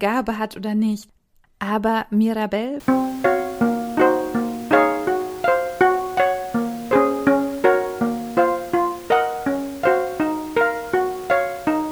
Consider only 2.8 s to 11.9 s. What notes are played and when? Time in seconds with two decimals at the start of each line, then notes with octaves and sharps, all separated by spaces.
2.88 C4
3.24 F#4 C#5 F5
3.61 A#3
3.97 D#4 F#4 C5
4.35 A#3
4.71 D#4 G#4 C#5 F5
5.07 F#4
5.44 C5 F5
5.81 F#4
6.17 C#5 F#5
6.54 A#3
6.91 C#4 G#4 C5
7.27 C#4
7.64 F#4 A#4 C#5
8.01 A#3
8.37 F4 C5 F5
8.73 F4
9.10 A#4 D#5 F#5
9.46 C#4
9.83 F#4 C5 F5
10.20 D#4
10.57 A#4 F5
10.94 F#4
11.30 C#5 F5
11.67 D#4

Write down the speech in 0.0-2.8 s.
Gabe hat oder nicht. Aber Mirabelle